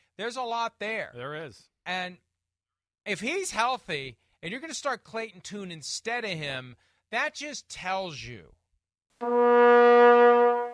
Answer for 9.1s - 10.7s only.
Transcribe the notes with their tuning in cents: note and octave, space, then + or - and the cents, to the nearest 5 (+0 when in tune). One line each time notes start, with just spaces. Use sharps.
B3 -45